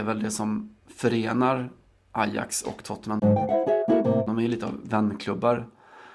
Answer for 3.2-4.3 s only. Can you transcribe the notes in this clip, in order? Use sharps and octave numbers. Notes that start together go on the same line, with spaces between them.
G#2 D3 F#3
D2 D#3 G5
E4 C5 E5 F#5
F#4 G#4 C#5 E5
A#3 B3 E4 F#4 A4 A#4
A2 C3 A#3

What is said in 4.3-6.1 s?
De är lite av vänklubbar